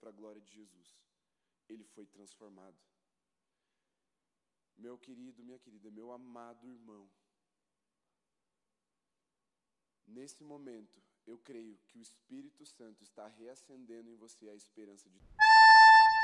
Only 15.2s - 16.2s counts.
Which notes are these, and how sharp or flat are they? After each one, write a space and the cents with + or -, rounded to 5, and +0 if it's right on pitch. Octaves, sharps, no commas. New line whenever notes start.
A5 +10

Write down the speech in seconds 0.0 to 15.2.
para a glória de Jesus, ele foi transformado. Meu querido, minha querida, meu amado irmão, Nesse momento, eu creio que o Espírito Santo está reacendendo em você a esperança de